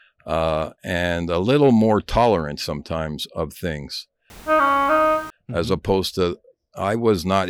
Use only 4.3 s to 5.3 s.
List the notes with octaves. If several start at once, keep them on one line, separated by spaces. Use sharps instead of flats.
D#4
C#4
D#4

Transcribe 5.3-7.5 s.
as Mhm. opposed to I was not.